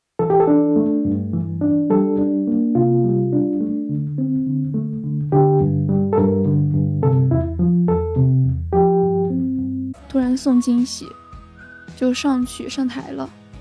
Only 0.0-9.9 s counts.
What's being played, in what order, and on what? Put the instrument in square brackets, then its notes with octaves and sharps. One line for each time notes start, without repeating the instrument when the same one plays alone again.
[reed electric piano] E3 A4
G4
A4
D4
A3
G2
E3
D4
G3 A4
D4
A#3
C3 F4
G3
D4
A3
D3
C4
D3
A3
D3
D3 G4
G2
G3
A4
G2 A#4
D3
G2
C3 A4
E2 E4
F3
E2 A4
C3
E2
F3 G4
G2
C4
G2